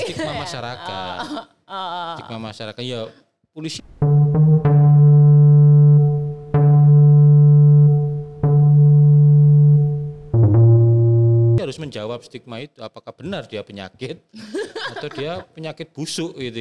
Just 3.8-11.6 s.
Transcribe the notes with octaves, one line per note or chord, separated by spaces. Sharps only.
D3
D#3
D3
D3
D3
A#2
G#2
A#2